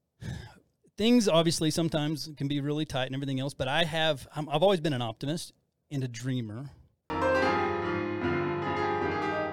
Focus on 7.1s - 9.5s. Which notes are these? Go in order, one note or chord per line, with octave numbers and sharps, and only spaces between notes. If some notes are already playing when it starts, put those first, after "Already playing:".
Already playing: F2 D#3 A#4
C5
G4
G2 F3 G#4
G#2 F3
G2 D3 F3
G2 F3 G#4
G#4
G4
G2 D#3 G4
G#4
G4
D#4